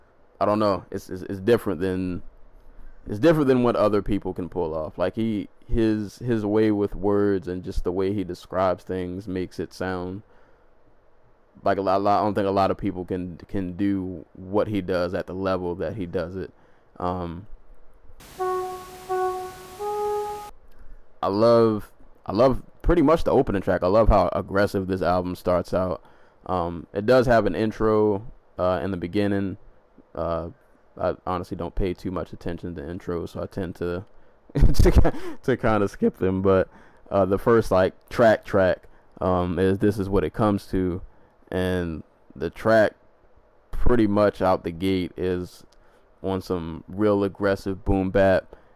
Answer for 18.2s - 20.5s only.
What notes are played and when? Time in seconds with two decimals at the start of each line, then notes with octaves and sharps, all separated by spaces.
18.40 F#4
19.10 F#4
19.80 G#4